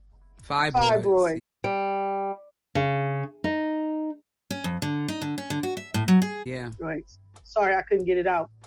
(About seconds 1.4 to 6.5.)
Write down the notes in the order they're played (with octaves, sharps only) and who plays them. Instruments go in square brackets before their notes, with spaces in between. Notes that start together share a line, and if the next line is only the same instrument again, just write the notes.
[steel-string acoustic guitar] G3
[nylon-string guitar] C#3
D#4
[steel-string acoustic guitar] C#4
F2
D3
D#4
D3
C#4
D3
F#4
E5
A2
F#3
G#4